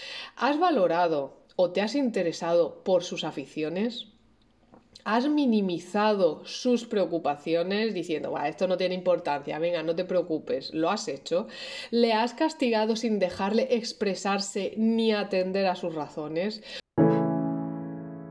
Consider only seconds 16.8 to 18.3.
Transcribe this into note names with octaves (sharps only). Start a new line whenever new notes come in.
C#3 E3 A3 C#4 E4